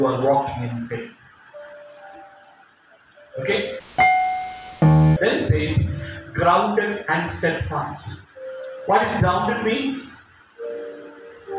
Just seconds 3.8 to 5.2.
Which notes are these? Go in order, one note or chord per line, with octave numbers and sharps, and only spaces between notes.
F#5 C7
D#2